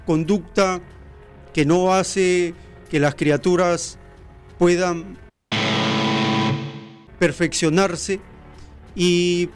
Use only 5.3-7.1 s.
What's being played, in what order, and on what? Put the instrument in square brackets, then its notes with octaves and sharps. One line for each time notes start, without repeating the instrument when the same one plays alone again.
[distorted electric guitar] C#2 A2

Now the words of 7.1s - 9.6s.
perfeccionarse y